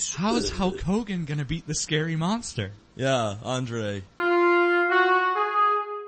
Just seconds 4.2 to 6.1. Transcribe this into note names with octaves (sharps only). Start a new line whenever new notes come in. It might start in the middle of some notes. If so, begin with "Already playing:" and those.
Already playing: F4
F#4
G#4